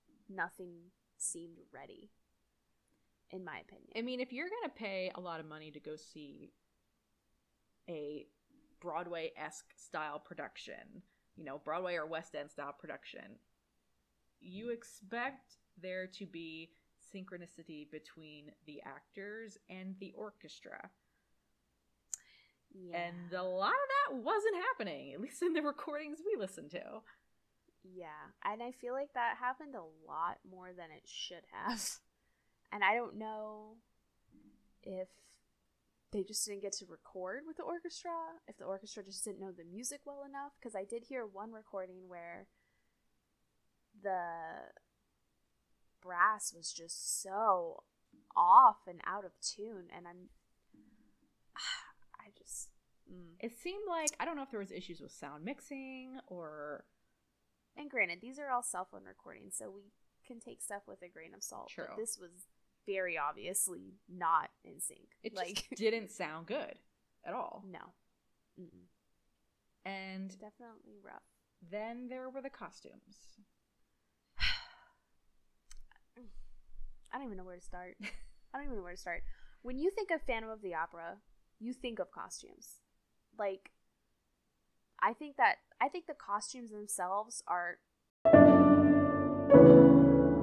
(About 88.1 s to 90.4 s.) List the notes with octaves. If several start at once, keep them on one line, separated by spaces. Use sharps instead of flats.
E5
G1 F#2 D3 D4 D5
C#5
D2 C#3 E3 B3 B4